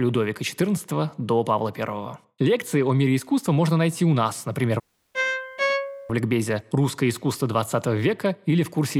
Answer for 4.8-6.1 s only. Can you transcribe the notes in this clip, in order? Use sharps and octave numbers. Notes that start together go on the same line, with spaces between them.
C5
C#5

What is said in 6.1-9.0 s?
в ликбезе «Русское искусство 20 века» или в курсе